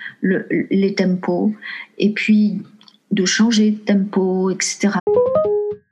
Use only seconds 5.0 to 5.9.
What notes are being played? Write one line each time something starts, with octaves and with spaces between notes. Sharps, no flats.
G#4
B4
C5
D#5
G#4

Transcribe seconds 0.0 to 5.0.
le, les tempos et puis de changer de tempo, etc.